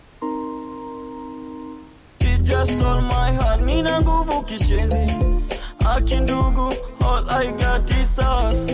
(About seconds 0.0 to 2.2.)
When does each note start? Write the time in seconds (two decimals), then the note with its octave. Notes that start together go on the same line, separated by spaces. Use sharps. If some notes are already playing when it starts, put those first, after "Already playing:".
0.21 C4 D#4 A#4 A#5 C6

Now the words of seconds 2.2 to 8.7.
just stole my heart nina nguvu kishenzi all i got is us.